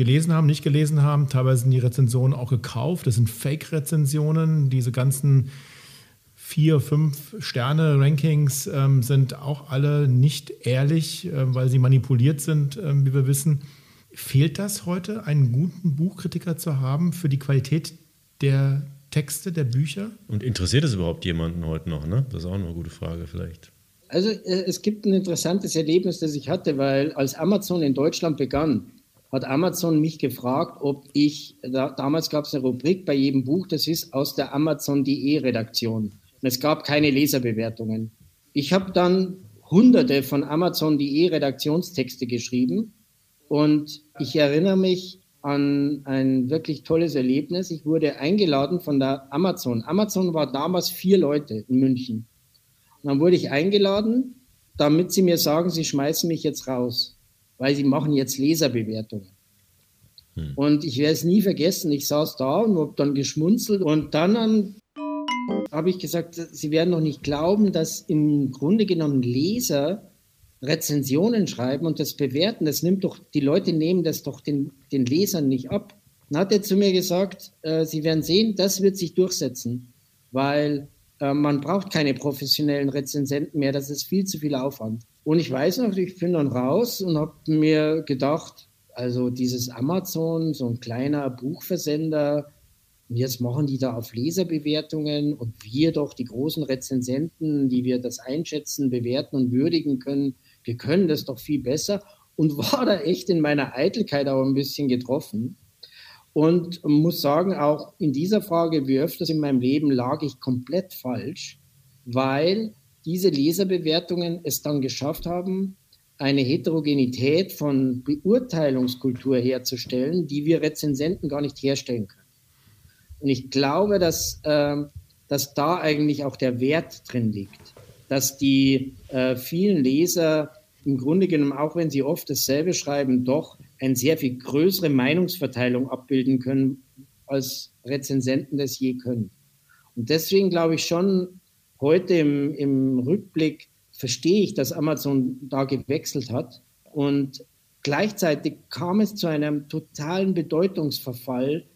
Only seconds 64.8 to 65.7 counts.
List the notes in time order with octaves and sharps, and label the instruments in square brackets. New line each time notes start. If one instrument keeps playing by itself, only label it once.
[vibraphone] D4 D#5 B5
[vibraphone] B3 [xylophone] B5 C7
[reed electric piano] G3 A3 G4 [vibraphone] D#4 C5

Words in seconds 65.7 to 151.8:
habe ich gesagt, Sie werden noch nicht glauben, dass im Grunde genommen Leser Rezensionen schreiben und das bewerten. Das nimmt doch, die Leute nehmen das doch den, den Lesern nicht ab. Dann hat er zu mir gesagt, äh, Sie werden sehen, das wird sich durchsetzen, weil äh, man braucht keine professionellen Rezensenten mehr, das ist viel zu viel Aufwand. Und ich weiß noch, ich bin dann raus und habe mir gedacht, also dieses Amazon, so ein kleiner Buchversender, und jetzt machen die da auf Leserbewertungen und wir doch die großen Rezensenten, die wir das einschätzen, bewerten und würdigen können, wir können das doch viel besser und war da echt in meiner Eitelkeit auch ein bisschen getroffen und muss sagen, auch in dieser Frage, wie öfters in meinem Leben, lag ich komplett falsch, weil diese Leserbewertungen es dann geschafft haben, eine Heterogenität von Beurteilungskultur herzustellen, die wir Rezensenten gar nicht herstellen können. Und ich glaube, dass, äh, dass da eigentlich auch der Wert drin liegt, dass die äh, vielen Leser im Grunde genommen, auch wenn sie oft dasselbe schreiben, doch eine sehr viel größere Meinungsverteilung abbilden können, als Rezensenten das je können. Und deswegen glaube ich schon, heute im, im Rückblick verstehe ich, dass Amazon da gewechselt hat. Und gleichzeitig kam es zu einem totalen Bedeutungsverfall